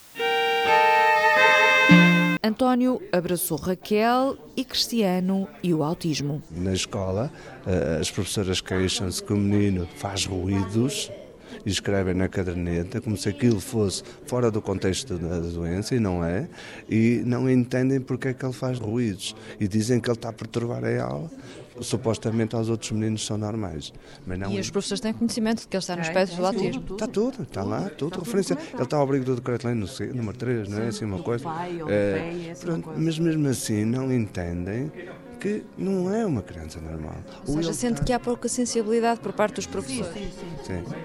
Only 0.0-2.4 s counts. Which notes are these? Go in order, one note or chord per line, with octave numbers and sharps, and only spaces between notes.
A#4 G5
A4 D#5
C5
F3 D4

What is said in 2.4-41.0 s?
António abraçou Raquel e Cristiano e o autismo. Na escola, eh, as professoras queixam-se que o menino faz ruídos e escrevem na caderneta como se aquilo fosse fora do contexto da doença e não é, e não entendem porque é que ele faz ruídos e dizem que ele está a perturbar a aula. Supostamente aos outros meninos são normais, mas não E os professores têm conhecimento de que ele está no espectro do autismo. Está tudo, está lá, tudo, referência. Ele está ao abrigo do decreto-lei número 3, não é assim uma coisa? pai É, é pronto, coisa. mas mesmo assim não entendem que não é uma criança normal. Ou seja, sente que há pouca sensibilidade por parte dos professores. Sim.